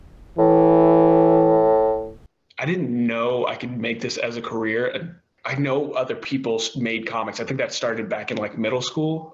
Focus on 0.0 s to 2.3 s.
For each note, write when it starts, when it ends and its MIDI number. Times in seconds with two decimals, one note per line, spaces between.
0.39 2.16 45
0.39 1.75 52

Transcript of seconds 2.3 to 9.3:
I didn't know I could make this as a career I know other people made comics. I think that started back in like middle school.